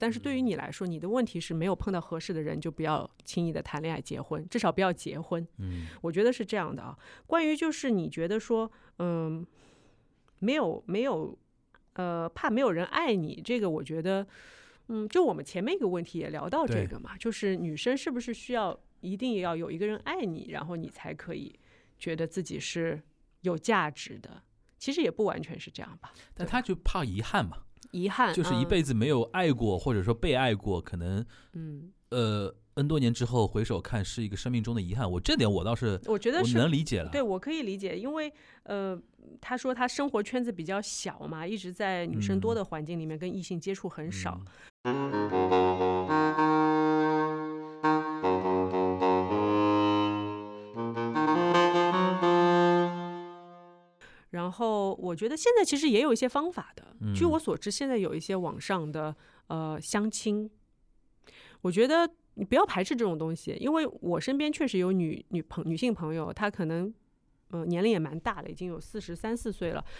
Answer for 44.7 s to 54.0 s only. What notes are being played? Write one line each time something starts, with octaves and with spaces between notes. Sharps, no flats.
B2
C#3
G#2
F#2
F#2
F#2
D#3
D#3
D#3
F#2
F#2
F#2
F#2
G#2
A#2
A#2
D#3
D#3
F3
F3
F3
F#3
F3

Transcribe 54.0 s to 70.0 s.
然后我觉得现在其实也有一些方法的，据我所知，现在有一些网上的呃相亲。我觉得你不要排斥这种东西，因为我身边确实有女女朋女性朋友，她可能。呃，年龄也蛮大的，已经有四十三四岁了。